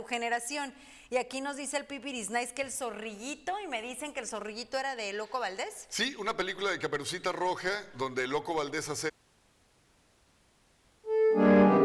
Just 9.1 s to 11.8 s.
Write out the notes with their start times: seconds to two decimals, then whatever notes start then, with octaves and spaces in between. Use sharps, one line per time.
11.06 A4
11.33 G3 G#3 A#3 D4 G#4
11.64 C#3 E3 B3 G4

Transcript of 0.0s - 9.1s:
generación. Y aquí nos dice el Pipiris Nice que el zorrillito, y me dicen que el zorrillito era de Loco Valdés. Sí, una película de Caperucita Roja, donde Loco Valdés hace